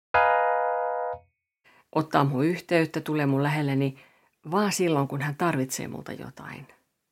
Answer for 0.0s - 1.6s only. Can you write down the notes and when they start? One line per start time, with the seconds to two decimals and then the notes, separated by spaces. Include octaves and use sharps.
0.14 B4 D#5 F5 G#5 A#5